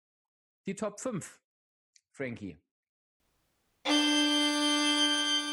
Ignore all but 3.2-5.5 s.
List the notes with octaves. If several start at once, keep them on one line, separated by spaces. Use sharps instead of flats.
D4 G6